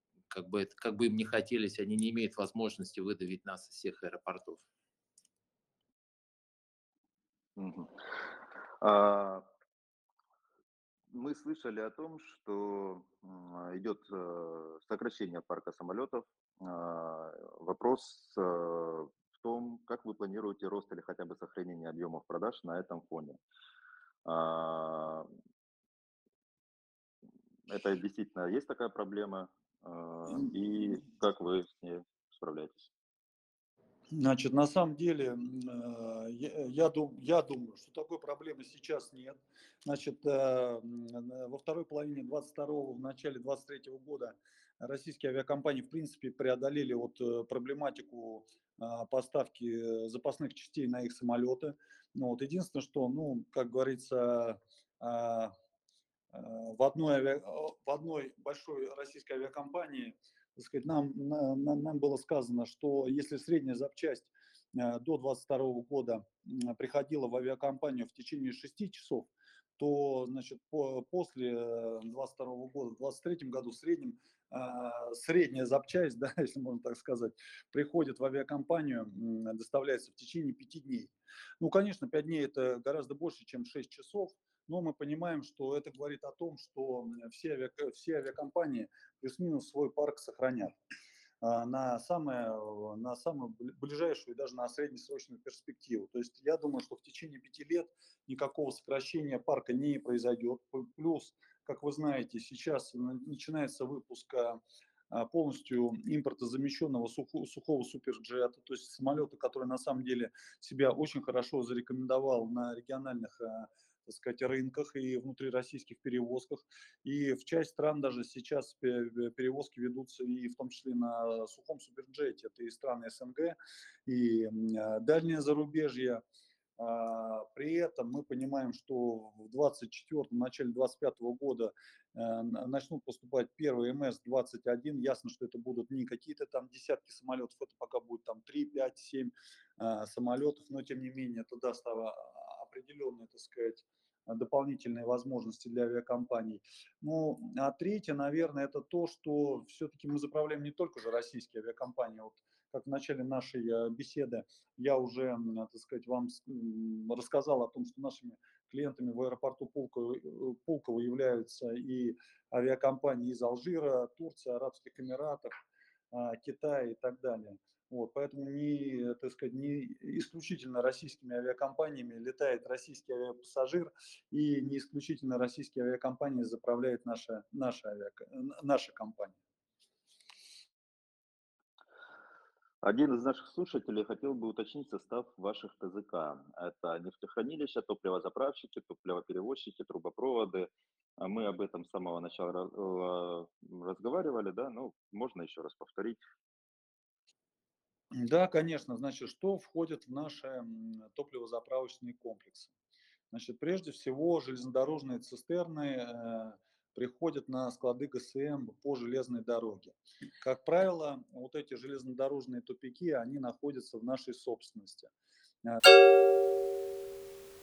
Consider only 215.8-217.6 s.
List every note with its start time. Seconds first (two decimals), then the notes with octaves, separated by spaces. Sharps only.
215.84 G4 A#4 C#5 F#5 F6 F7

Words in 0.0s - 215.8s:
как бы, как бы им не хотелось, они не имеют возможности выдавить нас из всех аэропортов. А, мы слышали о том, что идет э, сокращение парка самолетов. А, вопрос э, в том, как вы планируете рост или хотя бы сохранение объемов продаж на этом фоне. А, это действительно есть такая проблема, и как вы с ней справляетесь? Значит, на самом деле, я, я, дум, я думаю, что такой проблемы сейчас нет. Значит, э, во второй половине 22 в начале 23 года российские авиакомпании, в принципе, преодолели вот э, проблематику а, поставки запасных частей на их самолеты. Ну, вот единственное, что, ну, как говорится, а, а, в одной, авиа, в одной большой российской авиакомпании так сказать, нам, нам, нам было сказано, что если средняя запчасть э, до 22 года приходила в авиакомпанию в течение 6 часов, то значит, по, после 22 э, года, в 23 году в среднем э, средняя запчасть, да, если можно так сказать, приходит в авиакомпанию, доставляется в течение 5 дней. Ну, конечно, 5 дней это гораздо больше, чем 6 часов, но мы понимаем, что это говорит о том, что все, авиа, все авиакомпании плюс-минус свой парк сохранят а, на, самое, на самую ближайшую и даже на среднесрочную перспективу. То есть я думаю, что в течение пяти лет никакого сокращения парка не произойдет. Плюс, как вы знаете, сейчас начинается выпуск а, полностью импортозамещенного сухого, сухого суперджета, то есть самолета, который на самом деле себя очень хорошо зарекомендовал на региональных а, так сказать, рынках и внутрироссийских перевозках. И в часть стран даже сейчас перевозки ведутся и в том числе на сухом суперджете. Это и страны СНГ, и дальнее зарубежье. А, при этом мы понимаем, что в 24 начале 25 года э, начнут поступать первые МС-21. Ясно, что это будут не какие-то там десятки самолетов, это пока будет там 3, 5, 7 самолетов, но тем не менее это даст определенные, так сказать, дополнительные возможности для авиакомпаний. Ну, а третье, наверное, это то, что все-таки мы заправляем не только же российские авиакомпании. Вот как в начале нашей э, беседы я уже, так сказать, вам рассказал о том, что нашими клиентами в аэропорту э, Пулково являются и авиакомпании из Алжира, Турции, Арабских Эмиратов, а, Китая и так далее. Вот, поэтому не, так сказать, не исключительно российскими авиакомпаниями летает российский авиапассажир, и не исключительно российские авиакомпании заправляет наша, наша, авиак... наша компания. Один из наших слушателей хотел бы уточнить состав ваших ТЗК. Это нефтехранилища, топливозаправщики, топливоперевозчики, трубопроводы. Мы об этом с самого начала э, разговаривали, да, ну, можно еще раз повторить. Да, конечно. Значит, что входит в наши топливозаправочные комплексы? Значит, прежде всего, железнодорожные цистерны э, приходят на склады ГСМ по железной дороге. Как правило, вот эти железнодорожные тупики, они находятся в нашей собственности. А